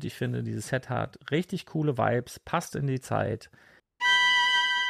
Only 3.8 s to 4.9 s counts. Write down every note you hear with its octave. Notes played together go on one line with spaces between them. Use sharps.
B5 G6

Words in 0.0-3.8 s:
Ich finde, dieses Set hat richtig coole Vibes, passt in die Zeit,